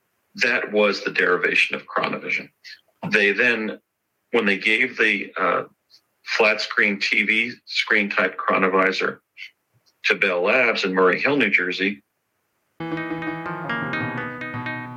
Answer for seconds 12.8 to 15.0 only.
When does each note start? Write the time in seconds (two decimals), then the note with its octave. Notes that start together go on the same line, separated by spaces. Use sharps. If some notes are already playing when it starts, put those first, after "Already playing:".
Already playing: E3 A#3
12.91 E3
12.97 D#4
13.10 E3
13.22 D#4
13.27 E3
13.46 D#3 F3
13.64 C#3
13.70 A#3
13.82 C3
13.93 D#4
14.00 B2
14.18 B3
14.41 D#4
14.54 B2
14.66 D#4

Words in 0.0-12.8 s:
that was the derivation of chronovision. They then, when they gave the uh, flat screen TV screen type chronovisor to Bell Labs in Murray Hill, New Jersey,